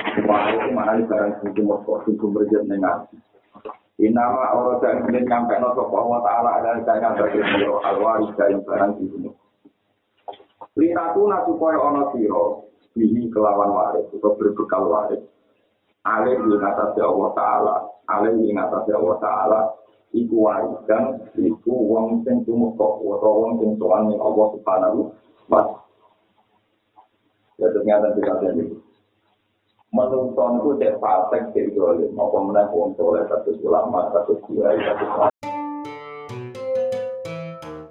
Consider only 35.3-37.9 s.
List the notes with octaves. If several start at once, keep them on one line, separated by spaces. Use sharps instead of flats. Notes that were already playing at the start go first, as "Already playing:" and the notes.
D4
D3
B2
C4
B3
B3
E3
D#2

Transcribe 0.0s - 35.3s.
Wah, itu mana di barang sing mergo sing berjet ning ati. Inama awroda ang ini nyampe no sopo Allah taala ada kaya bagi sira alwari dari barang sing Litaku na supaya ana sira bihi kelawan waris atau berbekal waris. Ale ing atase Allah taala, ale ing atase Allah taala iku warisan iku wong sing tumeka utawa wong sing sowan Allah Subhanahu wa taala. Ya ternyata tidak ada ini. Menonton itu cek fasek cek dolim. Apa menang wong soleh satu ulama satu kiai satu